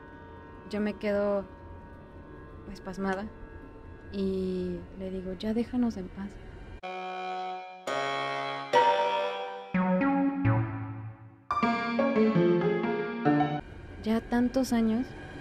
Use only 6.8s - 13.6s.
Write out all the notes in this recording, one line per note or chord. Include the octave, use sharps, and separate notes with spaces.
F#3
C#3 D#5
G3 B4 D5 A#5
F#3
C#4
A2
D6
A#3
C#4
A3
F3
G#4
A#3
D3
F#5